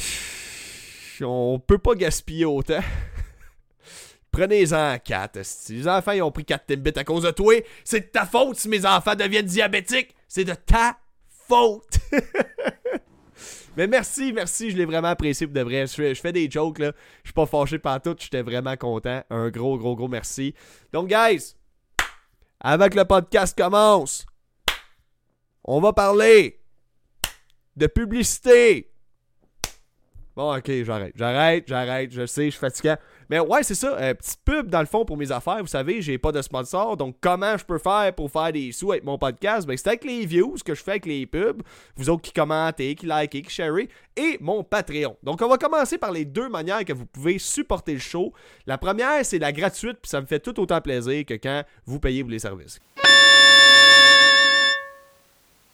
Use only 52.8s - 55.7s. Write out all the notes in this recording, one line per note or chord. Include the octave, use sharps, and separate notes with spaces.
C#5 A6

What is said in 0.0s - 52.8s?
On peut pas gaspiller autant. Prenez-en 4. Les enfants, ils ont pris 4 Timbits à cause de toi. C'est de ta faute si mes enfants deviennent diabétiques. C'est de ta faute. Mais merci, merci, je l'ai vraiment apprécié pour de vrai. Je fais, des jokes là. Je suis pas fâché par tout, j'étais vraiment content. Un gros, gros, gros merci. Donc, guys, avant que le podcast commence, on va parler de publicité. Bon, ok, j'arrête, j'arrête, j'arrête, je sais, je suis fatigué. Mais ouais, c'est ça. Euh, petite pub dans le fond pour mes affaires. Vous savez, j'ai pas de sponsor. Donc, comment je peux faire pour faire des sous avec mon podcast? Ben, c'est avec les views que je fais avec les pubs. Vous autres qui commentez, qui likez, qui sharez. Et mon Patreon. Donc, on va commencer par les deux manières que vous pouvez supporter le show. La première, c'est la gratuite. Puis ça me fait tout autant plaisir que quand vous payez pour les services.